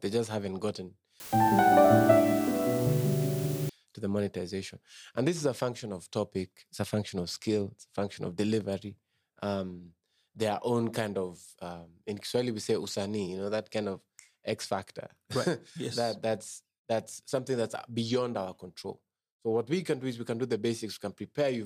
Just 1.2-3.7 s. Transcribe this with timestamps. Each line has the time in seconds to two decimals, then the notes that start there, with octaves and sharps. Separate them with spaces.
1.33 A2 G5
1.40 A5
1.48 G5
1.51 G3
1.59 F#5
1.71 D4
1.77 D5
1.84 E5
1.90 A2
2.09 D4 E5
2.29 G3
2.47 B3
2.66 B2
2.86 D3
3.05 G3
3.23 C#4
3.43 D3